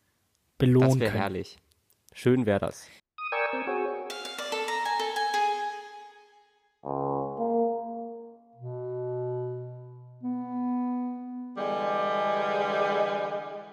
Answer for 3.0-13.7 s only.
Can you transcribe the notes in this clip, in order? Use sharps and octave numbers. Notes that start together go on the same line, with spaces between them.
D#6
A#4 D5 G5 G#5 C#6 E6
C4
F#4 G#4 C#5
F5
F5
D5
A4
A#5
G#5
A4
G#5
G#4
C#2
A#3
B2
B3
D3 E3 G3 G#3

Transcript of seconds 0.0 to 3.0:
belohnen wäre können. herrlich. Schön wäre das.